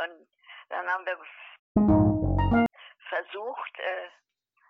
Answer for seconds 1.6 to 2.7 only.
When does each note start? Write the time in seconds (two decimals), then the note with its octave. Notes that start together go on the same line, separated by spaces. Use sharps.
1.76 G#3
1.88 A#1 F2 G#2 D#4
2.22 F#1
2.39 A#5
2.51 A#3 F5